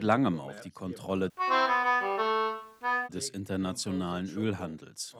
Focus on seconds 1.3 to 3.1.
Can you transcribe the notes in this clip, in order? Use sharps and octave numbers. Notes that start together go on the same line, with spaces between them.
F#4
C4 E4
B3
B3
G3
A3
B3